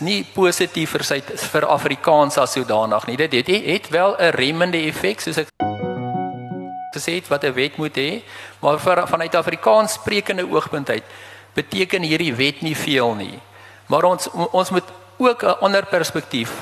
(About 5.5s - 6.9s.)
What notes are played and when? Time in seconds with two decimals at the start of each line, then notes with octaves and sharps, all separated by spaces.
5.60 G#2 F#5
5.79 F#3 B3
5.96 B2
6.14 F#3 C#4
6.33 B2
6.51 F#3 C#4